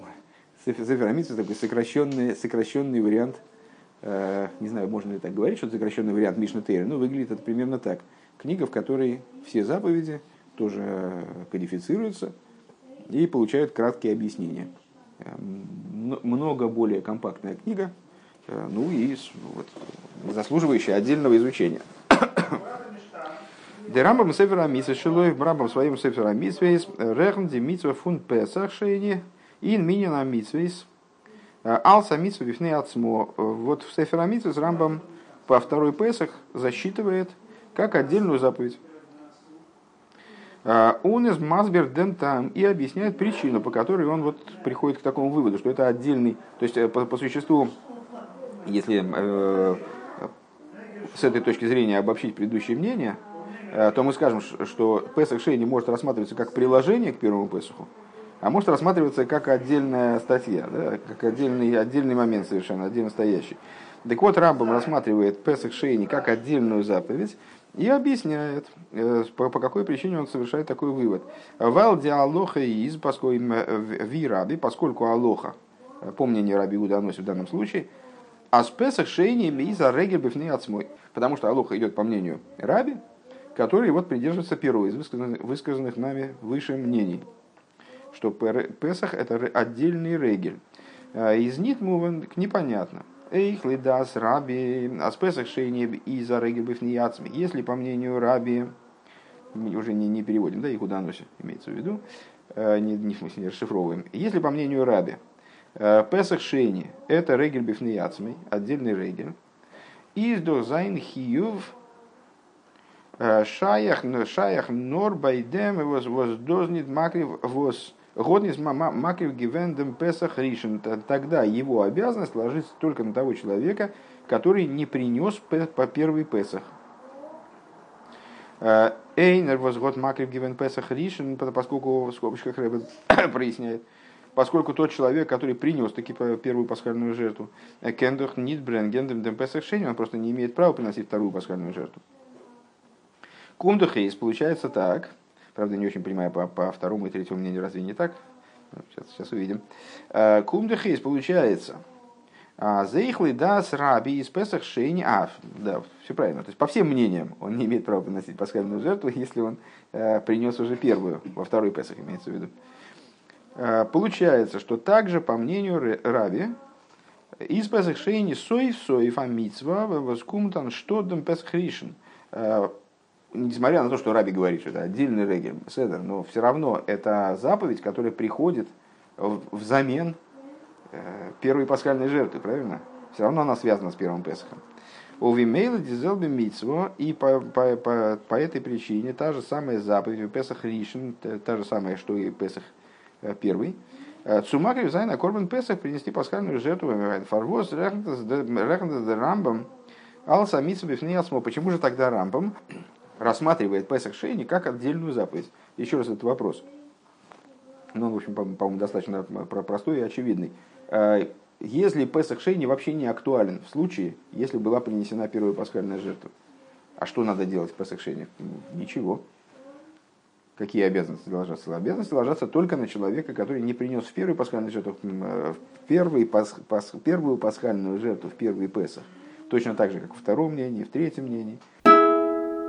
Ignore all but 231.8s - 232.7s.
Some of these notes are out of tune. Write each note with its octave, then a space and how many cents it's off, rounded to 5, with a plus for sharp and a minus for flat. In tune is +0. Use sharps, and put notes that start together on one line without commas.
E4 +0 G#4 +0 E6 -15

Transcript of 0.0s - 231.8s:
Сефер Амитсус такой сокращенный, сокращенный вариант, э, не знаю, можно ли так говорить, что это сокращенный вариант Мишна Тейра, но выглядит это примерно так. Книга, в которой все заповеди тоже кодифицируются и получают краткие объяснения. Э, много более компактная книга, э, ну и вот, заслуживающая отдельного изучения. Де Рамбам Сефера Митсвейс, Шилой, Рамбам своим Сефера Митсвейс, Рехн, Димитсва Фун Песах Шейни, Ин минина митсвейс. Алса митсу бифней ацмо. Вот в Сефера Митсвейс Рамбам по второй Песах засчитывает как отдельную заповедь. Он из Масбер Дентам и объясняет причину, по которой он вот приходит к такому выводу, что это отдельный, то есть э, по, по существу, если э, с этой точки зрения обобщить предыдущее мнение, э, то мы скажем, что Песах Шей не может рассматриваться как приложение к первому Песаху, а может рассматриваться как отдельная статья, да, как отдельный, отдельный момент совершенно, отдельно стоящий. Так вот, Рамбам рассматривает Песах Шейни как отдельную заповедь и объясняет, э, по, по какой причине он совершает такой вывод. Валди алоха из, поскольку ви раби, поскольку алоха, э, помнение раби Иуда в данном случае, а с Песах Шейни миза регель бифней отсмой. Потому что алоха идет по мнению раби, который вот придерживается первого из высказанных, высказанных нами выше мнений что Песах это отдельный регель. А из Нитмуван непонятно. Эйхли дас раби, а с Песах шейни и за регибов Если, по мнению раби, уже не, не переводим, да, и куда оно имеется в виду, э, не, не в смысле не расшифровываем. Если, по мнению раби, э, Песах шейни– это регель бифнияцмей, отдельный регель, из до зайн хиюв э, шаях, шаях нор байдем воз воздознит макрив воз Годнис макрив гивендем песах ришен. Тогда его обязанность ложится только на того человека, который не принес по первый песах. Э, Эйнер возгод макрив гивен песах ришен, поскольку в скобочках Рэбе проясняет, поскольку тот человек, который принес таки первую пасхальную жертву, э, кендух нит бренгендем дем песах шейни, он просто не имеет права приносить вторую пасхальную жертву. Кумдухейс получается так, правда не очень понимаю по, по второму и третьему мнению, разве не так? Сейчас, сейчас увидим. Э, Кумдухейс получается, а, Зейхлый дас раби из Песах Шейни. А, да, все правильно. То есть, по всем мнениям, он не имеет права приносить пасхальную жертву, если он э, принес уже первую, во второй Песах имеется в виду. Э, получается, что также, по мнению раби, из Песах Шейни соев соев амитсва воскумтан что дам Песах Ришин. Несмотря на то, что Раби говорит, что это отдельный регель, седер, но все равно это заповедь, которая приходит взамен Э, первой пасхальной жертвы, правильно? Все равно она связана с первым Песохом. У Вимейла дизелби и по, по, по, по этой причине та же самая заповедь у Песах Ришин, та же самая, что и Песах э, первый. Э, Цумак на Корбан Песах принести пасхальную жертву Фарвоз Рехнда Рамбам Алса Митсва Почему же тогда Рамбам рассматривает Песах Шейни как отдельную заповедь? Еще раз этот вопрос. Ну, в общем, по-моему, достаточно простой и очевидный. Э, если Песах Шейни вообще не актуален в случае, если была принесена первая пасхальная жертва. А что надо делать в Песах Шейни? Ничего. Какие обязанности ложатся? Обязанности ложатся только на человека, который не принес в первую пасхальную жертву, э, в первый пас, пас, первую пасхальную жертву, в первый Песах. Точно так же, как в втором мнении, в третьем мнении.